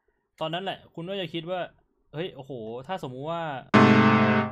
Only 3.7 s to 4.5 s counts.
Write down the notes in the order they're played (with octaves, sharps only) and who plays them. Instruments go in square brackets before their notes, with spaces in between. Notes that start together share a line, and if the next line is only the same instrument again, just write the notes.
[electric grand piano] G#2 C3 A3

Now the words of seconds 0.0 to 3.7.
ตอนนั้นแหละ คุณก็จะคิดว่าเฮ้ยโอ้โหถ้าสมมุติว่า